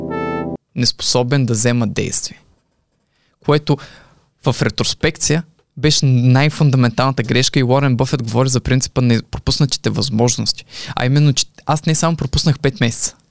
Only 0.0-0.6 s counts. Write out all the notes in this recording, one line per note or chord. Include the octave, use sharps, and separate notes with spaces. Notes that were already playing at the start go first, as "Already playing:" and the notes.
Already playing: E2 C3 G3
A4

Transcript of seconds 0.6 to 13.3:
неспособен да взема действие. Което в ретроспекция беше най-фундаменталната грешка и Уорен Бъфет говори за принципа на пропуснатите възможности. А именно, че аз не само пропуснах 5 месеца,